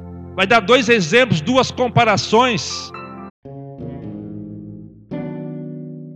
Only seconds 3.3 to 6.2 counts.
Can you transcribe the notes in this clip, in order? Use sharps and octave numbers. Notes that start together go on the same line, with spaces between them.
C#3
E2 A#2 C#3
A1 G#2
D#3 F#3 B3 D4